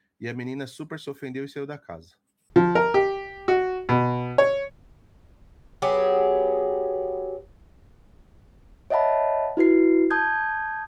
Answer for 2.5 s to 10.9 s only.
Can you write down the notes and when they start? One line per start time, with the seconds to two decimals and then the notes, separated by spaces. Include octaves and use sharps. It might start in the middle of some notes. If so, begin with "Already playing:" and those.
2.56 F3
2.75 A#4
2.94 G4
3.48 F#4
3.89 B2
4.38 C#5
5.82 F#3 B3 G4 G#4
8.90 C#5 D#5 E5 F#5 A5 B5
9.57 E4 F#4 B4 C7
10.10 A5 D#6 G6 G#6